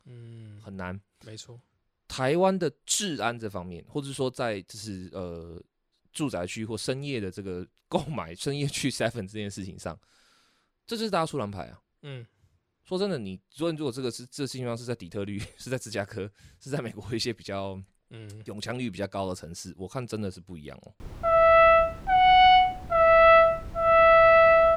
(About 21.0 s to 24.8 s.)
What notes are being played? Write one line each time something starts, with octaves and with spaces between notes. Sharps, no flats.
E5
F#5
E5
E5